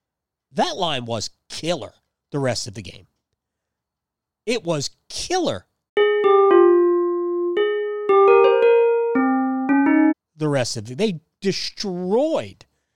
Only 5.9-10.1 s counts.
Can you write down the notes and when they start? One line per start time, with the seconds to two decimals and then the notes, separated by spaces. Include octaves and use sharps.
5.97 G#4
6.24 G4
6.51 F4
7.57 G#4
8.09 G4
8.28 A#4
8.44 C5
8.62 A#4
9.15 C4
9.69 C#4
9.86 D#4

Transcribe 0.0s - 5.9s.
That line was killer the rest of the game. It was killer